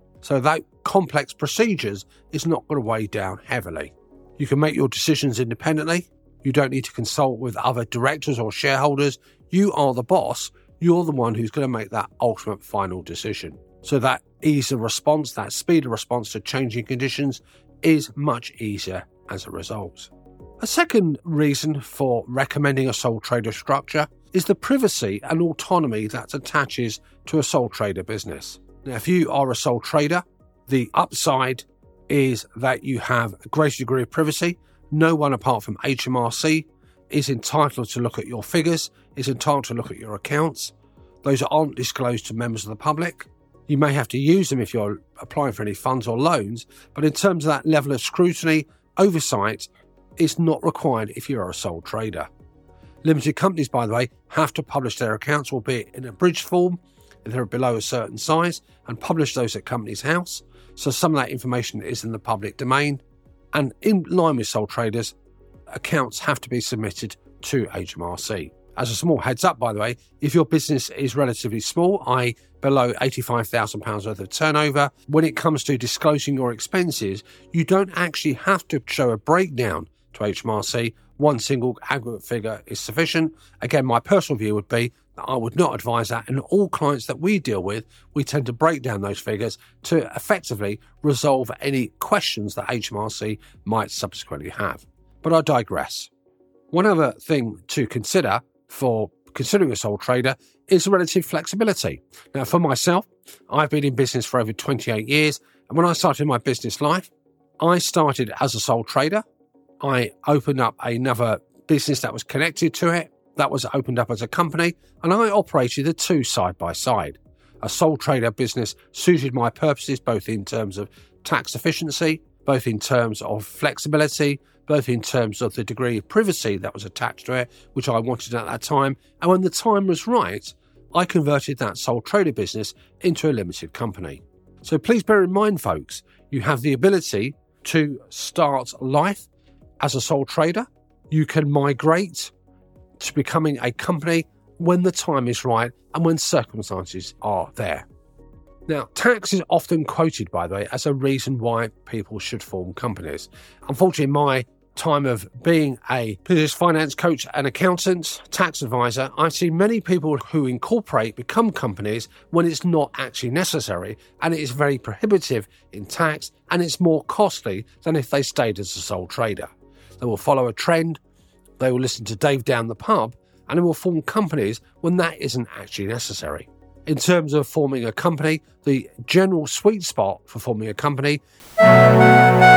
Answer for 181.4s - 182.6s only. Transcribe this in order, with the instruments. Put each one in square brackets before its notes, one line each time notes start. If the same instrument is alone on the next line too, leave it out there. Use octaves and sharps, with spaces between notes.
[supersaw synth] B2 F#3 A3 [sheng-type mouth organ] E5
[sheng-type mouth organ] F#5
F#5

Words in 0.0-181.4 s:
So that complex procedures is not going to weigh down heavily. You can make your decisions independently. You don't need to consult with other directors or shareholders. You are the boss. You're the one who's going to make that ultimate final decision. So that ease of response, that speed of response to changing conditions is much easier as a result. A second reason for recommending a sole trader structure is the privacy and autonomy that attaches to a sole trader business. Now, if you are a sole trader, the upside is that you have a greater degree of privacy. No one apart from HMRC is entitled to look at your figures, is entitled to look at your accounts. Those aren't disclosed to members of the public. You may have to use them if you're applying for any funds or loans, but in terms of that level of scrutiny, oversight is not required if you're a sole trader. Limited companies, by the way, have to publish their accounts, albeit in a bridge form, if they're below a certain size, and publish those at Companies House. So some of that information is in the public domain. And in line with sole traders, accounts have to be submitted to HMRC. As a small heads up, by the way, if your business is relatively small, i.e., below £85,000 worth of turnover, when it comes to disclosing your expenses, you don't actually have to show a breakdown to HMRC. One single aggregate figure is sufficient. Again, my personal view would be that I would not advise that. And all clients that we deal with, we tend to break down those figures to effectively resolve any questions that HMRC might subsequently have. But I digress. One other thing to consider for considering a sole trader is relative flexibility. Now, for myself, I've been in business for over 28 years. And when I started my business life, I started as a sole trader. I opened up another business that was connected to it. That was opened up as a company. And I operated the two side by side. A sole trader business suited my purposes, both in terms of tax efficiency, both in terms of flexibility, both in terms of the degree of privacy that was attached to it, which I wanted at that time. And when the time was right, I converted that sole trader business into a limited company. So please bear in mind, folks, you have the ability to start life as a sole trader. You can migrate to becoming a company when the time is right and when circumstances are there. Now, tax is often quoted, by the way, as a reason why people should form companies. Unfortunately, my time of being a business finance coach and accountant, tax advisor, I see many people who incorporate become companies when it's not actually necessary and it is very prohibitive in tax and it's more costly than if they stayed as a sole trader. They will follow a trend, they will listen to Dave down the pub, and they will form companies when that isn't actually necessary. In terms of forming a company, the general sweet spot for forming a company